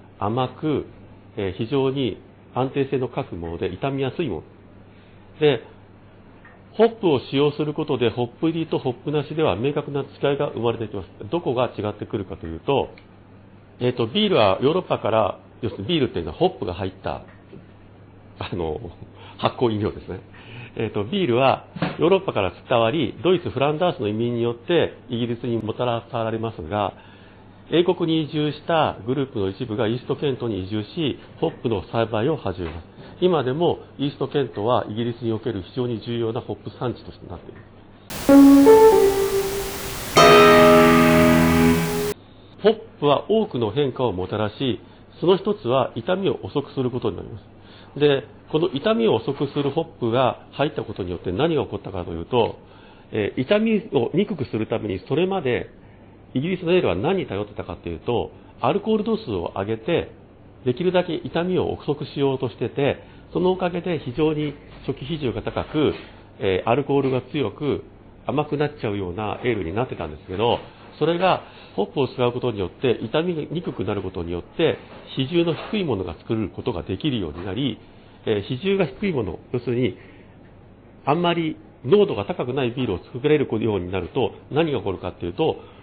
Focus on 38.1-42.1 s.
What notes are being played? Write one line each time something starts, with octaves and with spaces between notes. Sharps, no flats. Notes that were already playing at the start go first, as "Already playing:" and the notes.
C#4
A4
G4
E2 G4 G#4 D#5 E6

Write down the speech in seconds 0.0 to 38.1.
甘く、えー、非常に安定性の欠くもので傷みやすいもの。で、ホップを使用することで、ホップ入りとホップなしでは明確な違いが生まれてきます。どこが違ってくるかというと、えっ、ー、と、ビールはヨーロッパから、要するにビールっていうのはホップが入った、あの、発酵飲料ですね。え、ー、と、ビールはヨーロッパから伝わり、ドイツ、フランダースの移民によってイギリスにもたらされますが、英国に移住したグループの一部がイーストケントに移住し、ホップの栽培を始めます。今でもイーストケントはイギリスにおける非常に重要なホップ産地としてなっている。